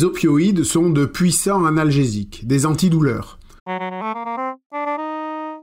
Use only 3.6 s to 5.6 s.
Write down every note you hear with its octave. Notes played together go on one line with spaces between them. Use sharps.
F#3
F#3
F#3
A3
A#3
A#3
C4
D4
D4
D#4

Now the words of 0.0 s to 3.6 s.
opioïdes sont de puissants analgésiques, des antidouleurs.